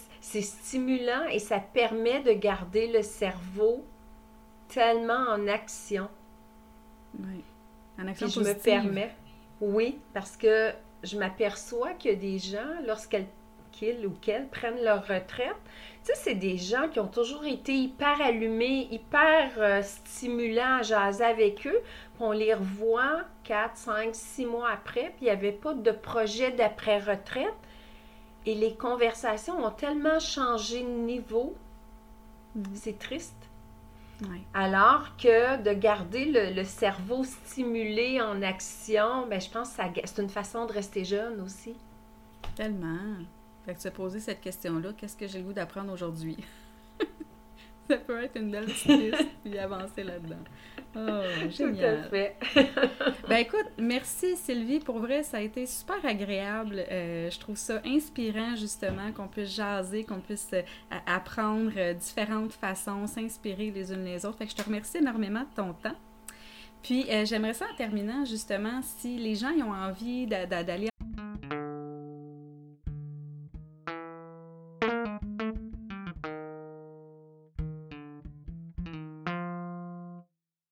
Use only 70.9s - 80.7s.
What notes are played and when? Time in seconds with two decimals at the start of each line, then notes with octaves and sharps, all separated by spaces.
71.01 A3
71.13 A3
71.18 G#3
71.35 D3
71.43 C#3
71.51 D3
72.87 D3
73.54 D#3
73.87 E3
74.82 A3
74.88 A#3
75.05 G#3
75.22 G#3
75.39 A3
75.55 A3
75.73 A3
75.90 G3
76.06 F3
76.16 D3
76.24 D#3
77.59 D#3
77.91 D3
78.25 D3
78.48 E3
78.78 F3
78.86 E3
78.93 D#3
79.26 F3